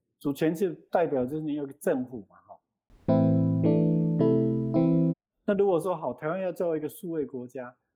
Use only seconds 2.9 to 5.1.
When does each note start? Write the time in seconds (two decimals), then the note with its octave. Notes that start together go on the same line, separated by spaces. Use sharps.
3.08 A2 E3 C4 E4
3.64 E3 A3 D4
4.19 C3 A3 E4
4.74 E3 C4 E4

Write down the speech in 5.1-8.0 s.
那如果说好，台湾要作为一个数位国家，